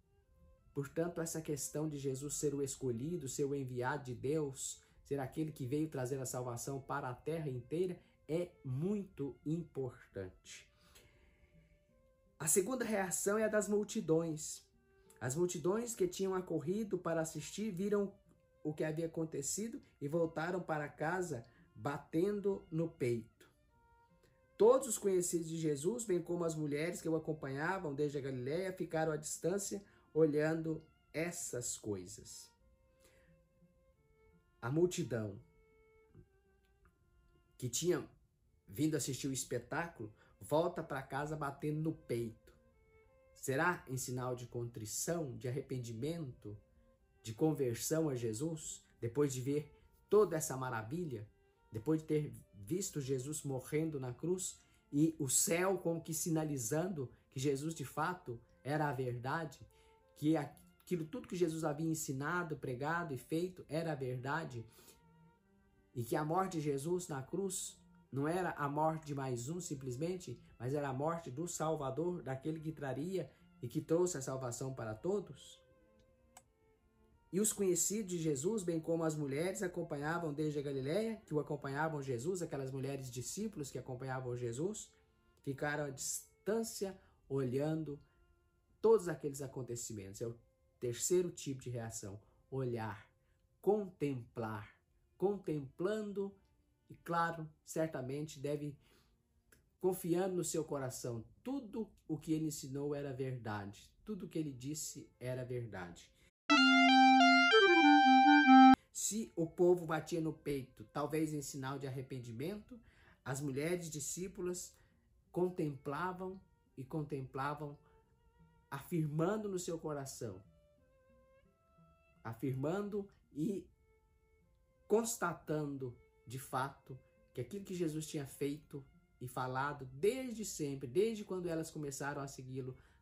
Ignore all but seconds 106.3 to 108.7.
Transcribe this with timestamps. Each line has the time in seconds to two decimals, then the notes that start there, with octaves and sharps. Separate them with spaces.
106.50 D4 E5
106.56 C4 F5
106.89 G5
107.20 F5
107.51 A4 G5
107.61 G4
107.68 F4
107.75 E4
107.82 D4
108.04 C4
108.25 D4
108.45 C4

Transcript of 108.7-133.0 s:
Se o povo batia no peito, talvez em sinal de arrependimento, as mulheres discípulas contemplavam e contemplavam, afirmando no seu coração, afirmando e constatando de fato que aquilo que Jesus tinha feito e falado desde sempre, desde quando elas começaram a segui-lo,